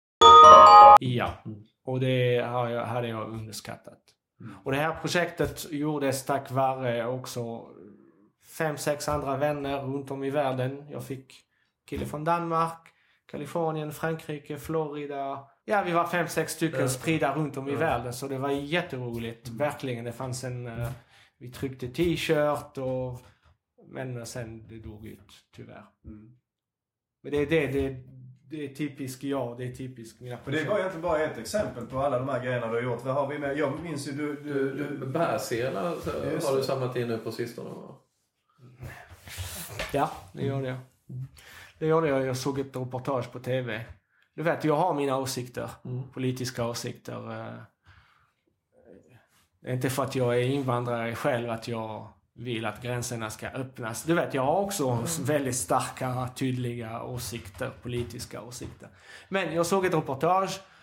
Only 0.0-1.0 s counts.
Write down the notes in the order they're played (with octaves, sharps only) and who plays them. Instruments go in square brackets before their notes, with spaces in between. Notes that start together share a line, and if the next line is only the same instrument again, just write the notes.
[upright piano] A#4 [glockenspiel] D#6
[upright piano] D#5 [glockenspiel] C6
[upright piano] C#5
[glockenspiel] G#5
[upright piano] C#5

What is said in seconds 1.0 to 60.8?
Ja. Mm. Och det har jag, hade jag underskattat. Och det här projektet gjordes tack vare också fem, sex andra vänner runt om i världen. Jag fick kille från Danmark, Kalifornien, Frankrike, Florida. Ja, vi var fem, sex stycken Ja. spridda runt om i Ja. världen. Så det var jätteroligt. Verkligen. Det fanns en... eh, vi tryckte t-shirt och... Men sen det dog ut, tyvärr. Mm. Men det är det, det, det är typiskt jag. Det är typiskt mina Och det var egentligen bara ett exempel på alla de här grejerna du har gjort. Vad har vi med? Jag minns ju du... du, du Bärselar så Just har du samlat in nu på sistone va? Ja, det gjorde jag. Det gjorde jag. Jag såg ett reportage på TV. Du vet, jag har mina åsikter. Mm. Politiska åsikter. eh. Det är inte för att jag är invandrare själv att jag vill att gränserna ska öppnas. Du vet, jag har också väldigt starka, tydliga åsikter. Politiska åsikter. Men jag såg ett reportage